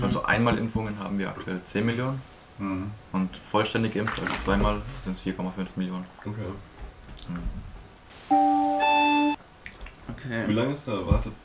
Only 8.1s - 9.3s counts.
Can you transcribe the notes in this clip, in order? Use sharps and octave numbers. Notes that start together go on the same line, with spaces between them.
D4 G5
A5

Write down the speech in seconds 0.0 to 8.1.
Also Einmalimpfungen haben wir aktuell 10 Millionen und vollständig geimpft, also zweimal sind es 4,5 Millionen. Okay. Mhm.